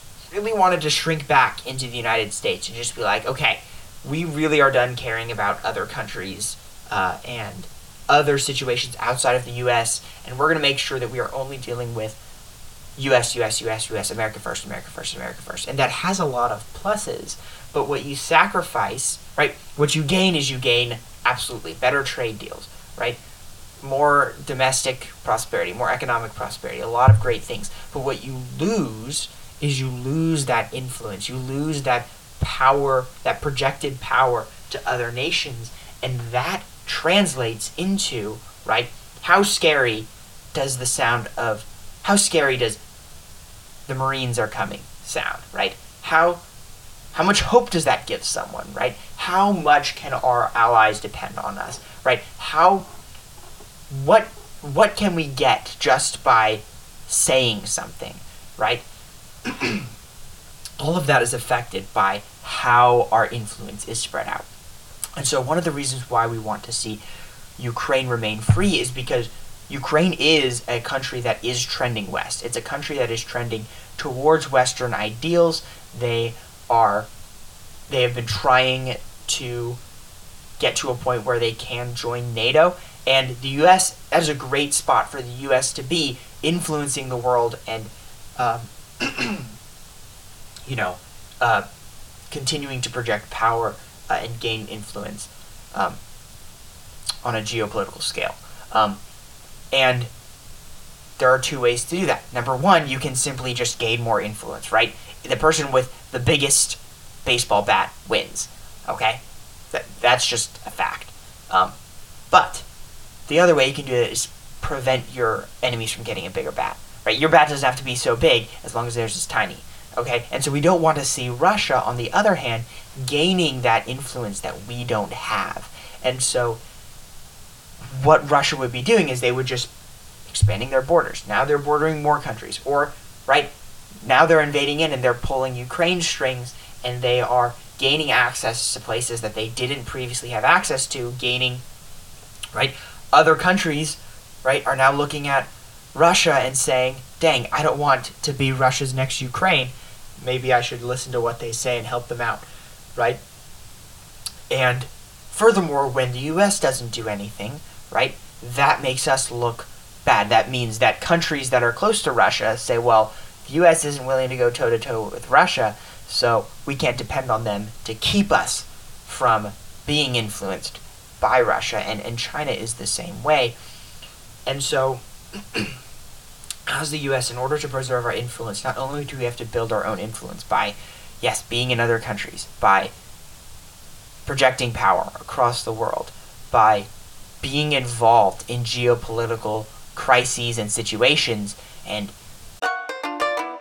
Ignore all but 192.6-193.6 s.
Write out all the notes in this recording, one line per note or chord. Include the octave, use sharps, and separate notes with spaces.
F5 F#5 A5 C#6
C5
D4 F4
F4 D5
B3 E4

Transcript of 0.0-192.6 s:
really wanted to shrink back into the United States and just be like, okay, we really are done caring about other countries uh, and other situations outside of the U.S., and we're going to make sure that we are only dealing with U.S., U.S., U.S., U.S., America first, America first, America first. And that has a lot of pluses. But what you sacrifice, right, what you gain is you gain absolutely better trade deals, right? More domestic prosperity, more economic prosperity, a lot of great things. But what you lose is you lose that influence. You lose that power, that projected power to other nations. And that translates into, right, how scary does the sound of, how scary does the Marines are coming sound, right? How, how much hope does that give someone, right? How much can our allies depend on us, right? How, what, what can we get just by saying something, right? all of that is affected by how our influence is spread out. And so, one of the reasons why we want to see Ukraine remain free is because Ukraine is a country that is trending west. It's a country that is trending towards Western ideals. They are, they have been trying to get to a point where they can join NATO. And the U.S. that is a great spot for the U.S. to be influencing the world and um, you know, uh, continuing to project power uh, and gain influence um, on a geopolitical scale. Um, and there are two ways to do that. Number one, you can simply just gain more influence, right? The person with the biggest baseball bat wins. Okay, that that's just a fact. Um, but the other way you can do it is prevent your enemies from getting a bigger bat. Right, your bat doesn't have to be so big as long as theirs is tiny. Okay, and so we don't want to see Russia, on the other hand, gaining that influence that we don't have. And so what Russia would be doing is they would just expanding their borders. Now they're bordering more countries, or right, now they're invading in and they're pulling Ukraine strings and they are gaining access to places that they didn't previously have access to, gaining, right? Other countries, right, are now looking at Russia and saying, dang, I don't want to be Russia's next Ukraine. Maybe I should listen to what they say and help them out, right? And furthermore, when the US doesn't do anything, right, that makes us look bad. That means that countries that are close to Russia say, well, the US isn't willing to go toe to toe with Russia, so we can't depend on them to keep us from being influenced by Russia. And, and China is the same way. And so, as the US, in order to preserve our influence, not only do we have to build our own influence by, yes, being in other countries, by projecting power across the world, by being involved in geopolitical crises and situations and